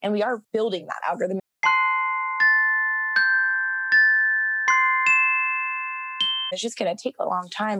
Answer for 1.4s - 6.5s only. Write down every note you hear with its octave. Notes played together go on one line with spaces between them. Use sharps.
A5 C6 F#6 C7
A6
G6
A6
C6 F#6 C7
E7
G7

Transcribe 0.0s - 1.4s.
And we are building that algorithm.